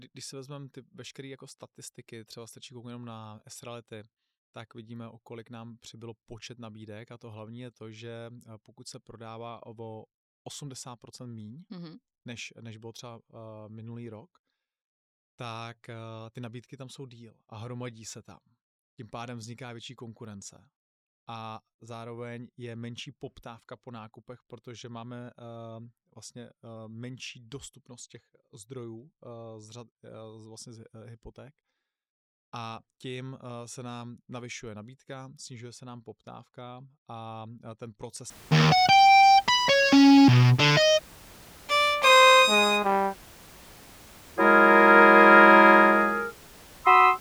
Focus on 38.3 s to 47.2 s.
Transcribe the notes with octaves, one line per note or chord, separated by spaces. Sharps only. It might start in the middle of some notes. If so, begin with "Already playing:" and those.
D#2
F#5
G5
B5
C#5
C#4
B2
D3
D#5
D5
C5 D#6
G#3
G3
F#3 G#3 E4 F4 G#4 A#4
F#4 B5 C6 D#6 E6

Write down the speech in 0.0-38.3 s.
když si vezmeme ty veškeré jako statistiky, třeba stačí kouknout jenom na S-reality, tak vidíme, o kolik nám přibylo počet nabídek a to hlavní je to, že pokud se prodává o 80% míň, mm-hmm. než, než bylo třeba uh, minulý rok, tak uh, ty nabídky tam jsou díl a hromadí se tam. Tím pádem vzniká větší konkurence. A zároveň je menší poptávka po nákupech, protože máme uh, vlastně uh, menší dostupnost těch zdrojů uh, z, řad, uh, z, vlastně z uh, hypoték. A tím uh, se nám navyšuje nabídka, snižuje se nám poptávka a uh, ten proces